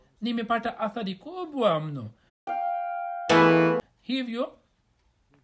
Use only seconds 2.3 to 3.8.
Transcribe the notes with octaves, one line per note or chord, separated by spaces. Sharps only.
F5 G5
E3 A3 B3 G#4 A#4 D#5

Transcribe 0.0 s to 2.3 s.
Nimepata athari kubwa mno.